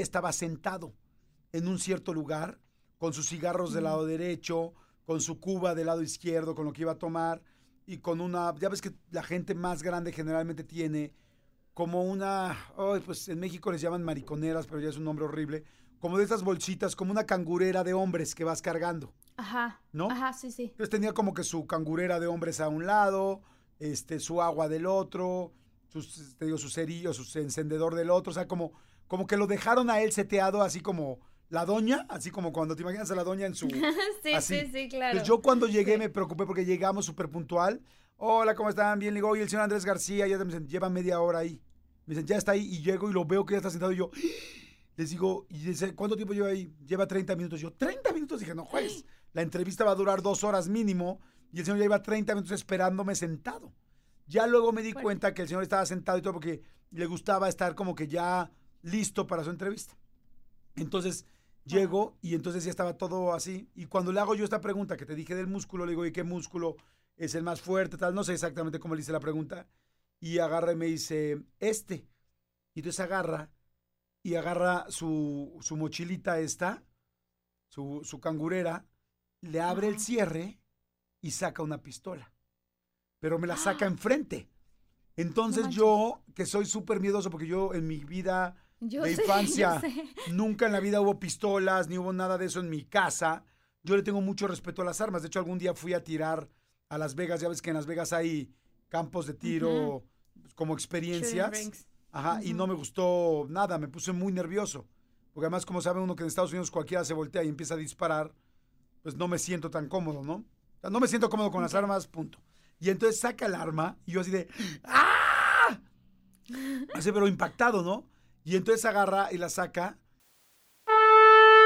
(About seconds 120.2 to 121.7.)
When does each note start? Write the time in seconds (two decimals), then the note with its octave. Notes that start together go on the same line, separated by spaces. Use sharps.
120.89 A4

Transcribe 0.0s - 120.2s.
estaba sentado en un cierto lugar, con sus cigarros del lado derecho, con su cuba del lado izquierdo, con lo que iba a tomar, y con una, ya ves que la gente más grande generalmente tiene como una, ay, pues en México les llaman mariconeras, pero ya es un nombre horrible, como de estas bolsitas, como una cangurera de hombres que vas cargando. Ajá. ¿No? Ajá, sí, sí. Entonces tenía como que su cangurera de hombres a un lado, este, su agua del otro, sus, te digo, su cerillo, su encendedor del otro, o sea, como, como que lo dejaron a él seteado así como la doña, así como cuando te imaginas a la doña en su... sí, así. sí, sí, claro. Pues yo cuando llegué me preocupé porque llegamos súper puntual. Hola, ¿cómo están? Bien, le digo, oye, el señor Andrés García, ya me dicen, lleva media hora ahí. Me dicen, ya está ahí, y llego y lo veo que ya está sentado y yo... Les digo, y dice, ¿cuánto tiempo lleva ahí? Lleva 30 minutos. Yo, ¿30 minutos? Dije, no, juez, la entrevista va a durar dos horas mínimo. Y el señor ya iba 30 minutos esperándome sentado. Ya luego me di cuenta que el señor estaba sentado y todo porque le gustaba estar como que ya listo para su entrevista. Entonces llego y entonces ya estaba todo así. Y cuando le hago yo esta pregunta que te dije del músculo, le digo, ¿y qué músculo es el más fuerte? Tal, no sé exactamente cómo le hice la pregunta. Y agarra y me dice, este. Y entonces agarra y agarra su, su mochilita esta, su, su cangurera, le abre el cierre y saca una pistola. Pero me la saca enfrente. Entonces yo, que soy súper miedoso, porque yo en mi vida Yo de sé, infancia, yo sé. nunca en la vida hubo pistolas, ni hubo nada de eso en mi casa. Yo le tengo mucho respeto a las armas. De hecho, algún día fui a tirar a Las Vegas. Ya ves que en Las Vegas hay campos de tiro como experiencias. Ajá, y no me gustó nada, me puse muy nervioso. Porque además, como sabe uno que en Estados Unidos cualquiera se voltea y empieza a disparar, pues no me siento tan cómodo, ¿no? O sea, no me siento cómodo con las armas, punto. Y entonces saca el arma y yo así de ¡Ah! Así, pero impactado, ¿no? Y entonces agarra y la saca